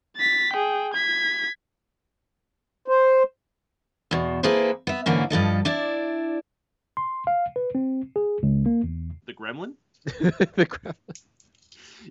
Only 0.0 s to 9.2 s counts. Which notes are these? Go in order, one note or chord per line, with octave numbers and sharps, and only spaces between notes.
A6 B6
G#4 G5
G#6 B6
C5
E2 B2
A#3 E4 G#4 A4 B4 C5
B3 E5
G#2 D3 E3 A#3 C#4
G2 F3 A4 D#5
D4 E4 D5
C6
F5
B4
C4
G#4
C#2
A#3
E2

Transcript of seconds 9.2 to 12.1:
The Gremlin? the Kremlin.